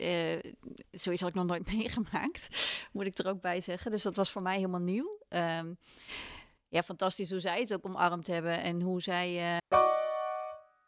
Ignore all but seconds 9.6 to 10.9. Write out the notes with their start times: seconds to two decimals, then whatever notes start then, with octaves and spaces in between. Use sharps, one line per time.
9.72 D5 D#5 F#5 C#6 D6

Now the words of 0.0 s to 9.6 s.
Uh, zoiets had ik nog nooit meegemaakt, moet ik er ook bij zeggen. Dus dat was voor mij helemaal nieuw. Um, ja, fantastisch hoe zij het ook omarmd hebben en hoe zij